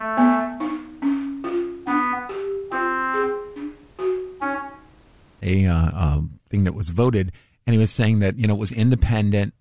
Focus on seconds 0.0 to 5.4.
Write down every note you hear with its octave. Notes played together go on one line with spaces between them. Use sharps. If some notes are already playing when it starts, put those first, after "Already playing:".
Already playing: A3
B3
D#4
C#4
F4
B3 D4
G4
C4 F4
G#4
D4
F#4
C#4 D#4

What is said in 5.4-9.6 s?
a uh, um, thing that was voted, and he was saying that you know it was independent.